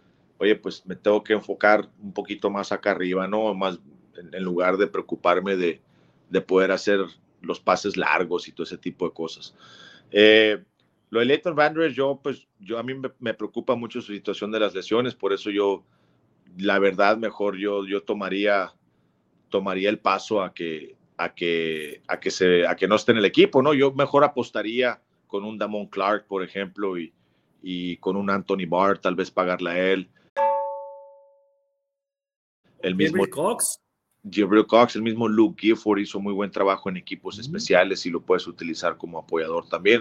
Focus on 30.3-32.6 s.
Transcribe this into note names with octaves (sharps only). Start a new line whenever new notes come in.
C#5 A5 C#6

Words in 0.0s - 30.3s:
oye, pues me tengo que enfocar un poquito más acá arriba, ¿no? Más en lugar de preocuparme de, de poder hacer los pases largos y todo ese tipo de cosas. Eh, lo de Leighton Vander, yo, pues, yo a mí me, preocupa mucho su situación de las lesiones, por eso yo, la verdad, mejor yo, yo tomaría, tomaría el paso a que, a que, a que se, a que no esté en el equipo, ¿no? Yo mejor apostaría con un Damon Clark, por ejemplo, y, y con un Anthony Barr, tal vez pagarle a él.